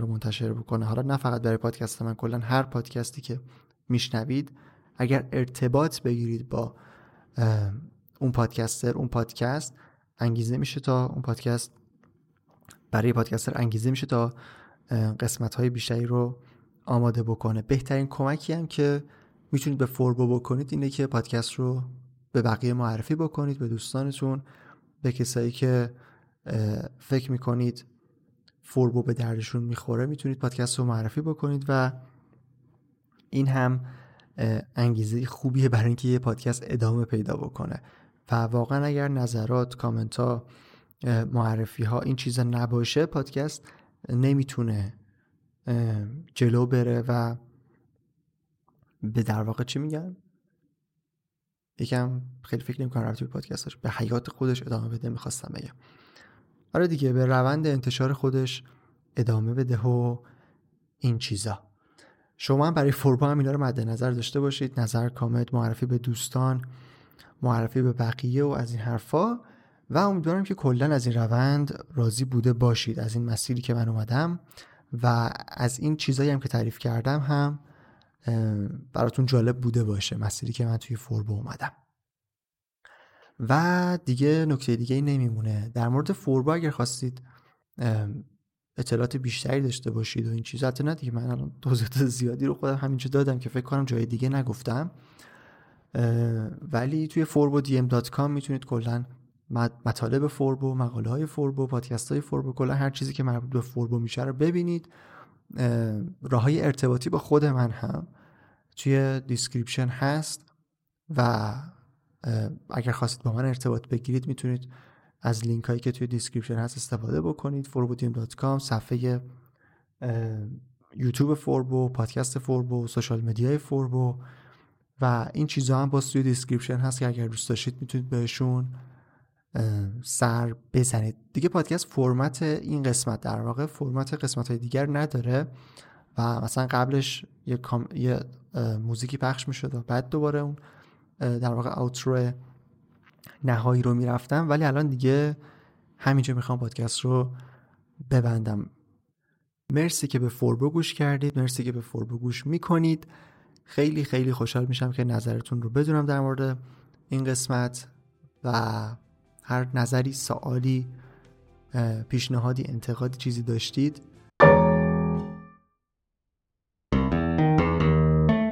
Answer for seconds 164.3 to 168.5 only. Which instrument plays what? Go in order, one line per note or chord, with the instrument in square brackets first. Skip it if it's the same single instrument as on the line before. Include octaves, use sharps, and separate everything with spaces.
[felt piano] E1 C#5 A#5 D6 A6
[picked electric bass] C2
E2
D#3
E2
D#2
A3